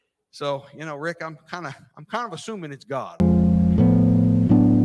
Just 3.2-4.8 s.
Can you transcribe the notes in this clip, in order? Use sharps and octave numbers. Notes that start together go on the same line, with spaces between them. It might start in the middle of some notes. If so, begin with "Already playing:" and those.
Already playing: F2 F3 G#3
A2 F3 B3
A2 F#3 B3 D4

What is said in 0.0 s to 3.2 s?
So, you know, Rick, I'm kind of I'm kind of assuming it's God.